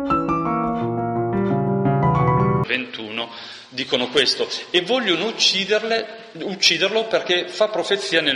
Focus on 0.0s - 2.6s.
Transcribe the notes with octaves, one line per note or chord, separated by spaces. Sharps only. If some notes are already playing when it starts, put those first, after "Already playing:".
Already playing: C#4
E3 E6
E3 D6
A#3 C#6
A#3
A#2
A#3
A#2
G3
C#3
G3
C#3
E2 B5
B2 C#6
B5
G3 C#6